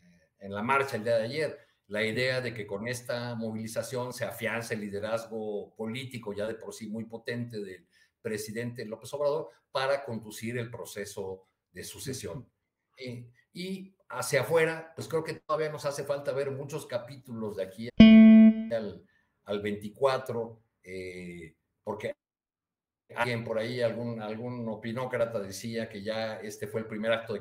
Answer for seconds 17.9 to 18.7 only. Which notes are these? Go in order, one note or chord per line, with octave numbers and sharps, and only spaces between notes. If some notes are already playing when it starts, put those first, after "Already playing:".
A3